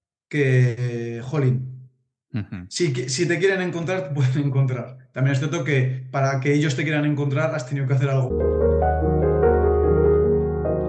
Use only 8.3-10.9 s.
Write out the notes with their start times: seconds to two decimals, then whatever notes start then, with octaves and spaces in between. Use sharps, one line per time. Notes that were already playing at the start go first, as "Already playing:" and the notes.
Already playing: D#2 D#3 F#3 G#4
8.40 G#4 C5
8.60 D#2 A#4 C#5
8.81 D#5 F#5
9.02 D#3 F#3
9.22 G#4 C5
9.42 D#2 F#4 A#4
9.63 G#4
9.83 D#3 F#3 G#4
9.96 A#4
10.04 G#4
10.24 D#2 G#4
10.65 D#3 F#3 C5 D#5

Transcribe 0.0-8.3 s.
que, jolín, si, si, te quieren encontrar, te pueden encontrar. También es cierto que para que ellos te quieran encontrar has tenido que hacer algo